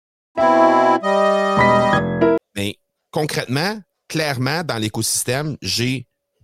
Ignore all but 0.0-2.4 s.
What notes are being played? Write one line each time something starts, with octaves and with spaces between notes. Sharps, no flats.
B2 C4 E4 E5
G3 D#5
E1 B5 B6
F1 G#6
E4 A#4